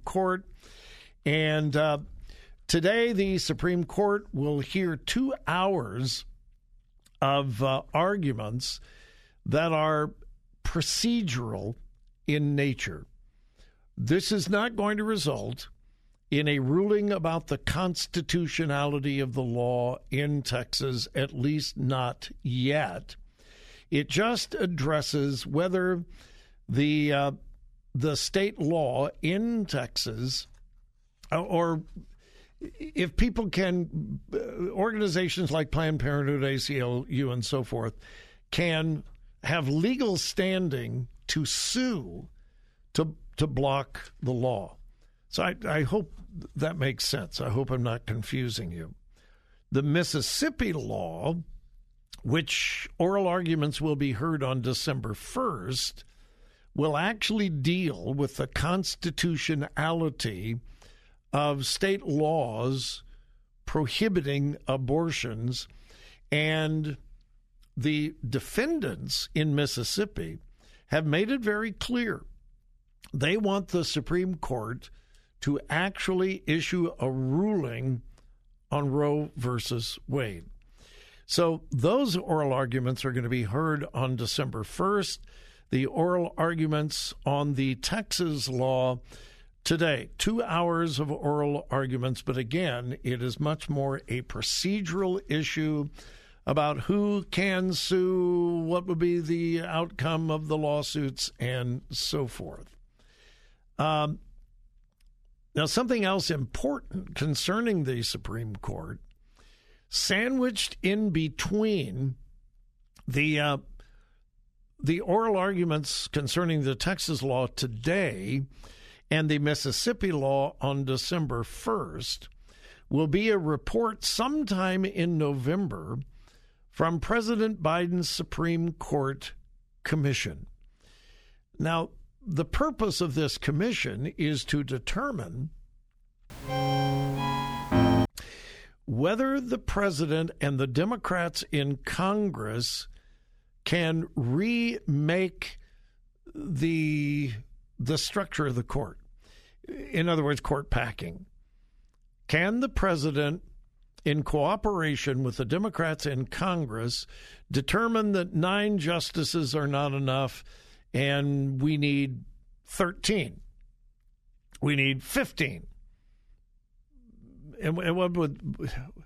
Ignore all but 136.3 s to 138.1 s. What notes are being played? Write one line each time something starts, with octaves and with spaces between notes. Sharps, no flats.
C#3 C5 G5
A#3 G#5 B5
A1 F2 A3 D#5 G5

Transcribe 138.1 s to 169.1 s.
whether the president and the Democrats in Congress can remake the the structure of the court. In other words, court packing. Can the president, in cooperation with the Democrats in Congress, determine that nine justices are not enough and we need 13? We need 15. And, what would